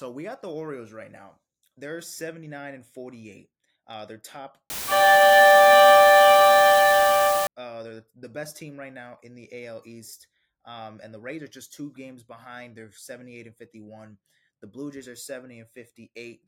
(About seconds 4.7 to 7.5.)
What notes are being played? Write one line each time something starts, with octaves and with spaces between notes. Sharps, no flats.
D5 G5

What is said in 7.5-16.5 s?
Uh, they're the best team right now in the AL East. Um, and the Rays are just two games behind. They're 78 and 51. The Blue Jays are 70 and 58.